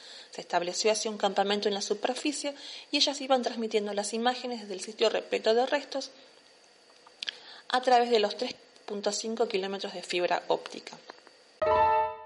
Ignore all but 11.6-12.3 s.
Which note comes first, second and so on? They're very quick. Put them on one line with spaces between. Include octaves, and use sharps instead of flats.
D#5 A4 B5 A5